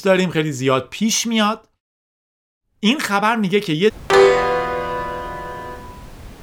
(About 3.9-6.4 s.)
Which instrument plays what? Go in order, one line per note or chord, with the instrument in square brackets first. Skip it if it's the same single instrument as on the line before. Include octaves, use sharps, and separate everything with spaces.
[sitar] E2 B2 F4 [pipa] F#3 B3 [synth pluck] G4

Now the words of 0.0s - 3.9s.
داریم خیلی زیاد پیش میاد. این خبر میگه که یه